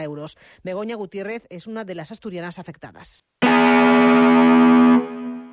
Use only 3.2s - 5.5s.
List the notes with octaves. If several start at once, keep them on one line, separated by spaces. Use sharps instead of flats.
B3 G#4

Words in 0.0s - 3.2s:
euros. Begoña Gutiérrez es una de las asturianas afectadas.